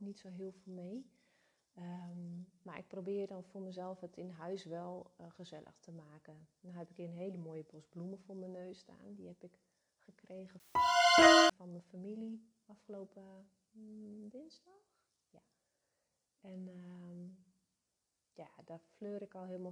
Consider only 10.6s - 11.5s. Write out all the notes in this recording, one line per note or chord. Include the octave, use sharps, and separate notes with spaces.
F5 B5 C6 F#6
E4 D#5